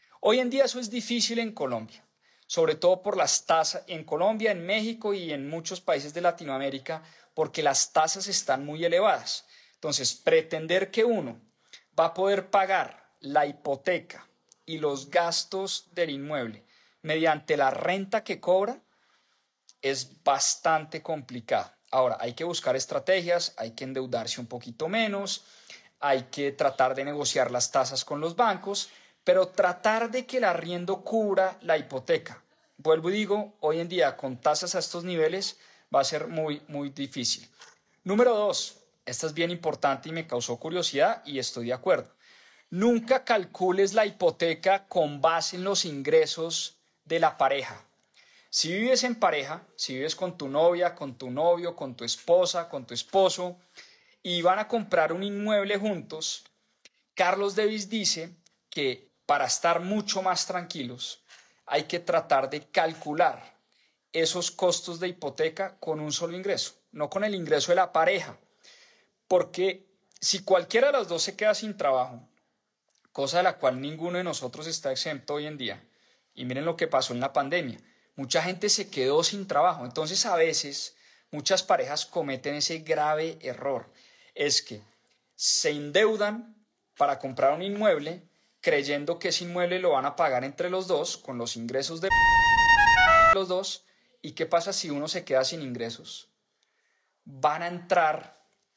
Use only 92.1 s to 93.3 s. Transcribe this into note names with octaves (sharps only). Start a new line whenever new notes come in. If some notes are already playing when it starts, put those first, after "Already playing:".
Already playing: A#5
A#5
A#5
G#5
A#5
F#5
E5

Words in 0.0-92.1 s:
Hoy en día eso es difícil en Colombia sobre todo por las tasas en Colombia, en México y en muchos países de Latinoamérica, porque las tasas están muy elevadas. Entonces, pretender que uno va a poder pagar la hipoteca y los gastos del inmueble mediante la renta que cobra es bastante complicado. Ahora, hay que buscar estrategias, hay que endeudarse un poquito menos, hay que tratar de negociar las tasas con los bancos, pero tratar de que el arriendo cubra la hipoteca. Vuelvo y digo, hoy en día con tasas a estos niveles va a ser muy, muy difícil. Número dos, esta es bien importante y me causó curiosidad y estoy de acuerdo. Nunca calcules la hipoteca con base en los ingresos de la pareja. Si vives en pareja, si vives con tu novia, con tu novio, con tu esposa, con tu esposo, y van a comprar un inmueble juntos, Carlos Davis dice que para estar mucho más tranquilos, hay que tratar de calcular esos costos de hipoteca con un solo ingreso, no con el ingreso de la pareja. Porque si cualquiera de los dos se queda sin trabajo, cosa de la cual ninguno de nosotros está exento hoy en día, y miren lo que pasó en la pandemia, mucha gente se quedó sin trabajo. Entonces a veces muchas parejas cometen ese grave error, es que se endeudan para comprar un inmueble creyendo que ese inmueble lo van a pagar entre los dos, con los ingresos de